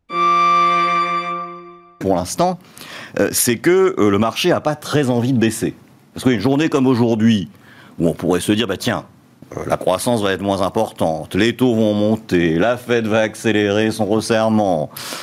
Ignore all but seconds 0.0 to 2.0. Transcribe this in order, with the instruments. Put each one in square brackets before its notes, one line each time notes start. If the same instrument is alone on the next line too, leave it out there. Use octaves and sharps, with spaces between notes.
[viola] F3 D6